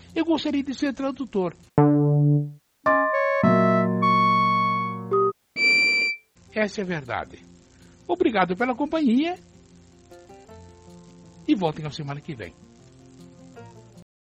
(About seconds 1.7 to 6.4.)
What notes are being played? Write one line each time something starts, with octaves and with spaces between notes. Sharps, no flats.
D3
C#4 D#5 C6 D6 A6
C#5
A#2 F#3 E5
C#6
G4 D#6
D7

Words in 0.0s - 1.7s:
eu gostaria de ser tradutor.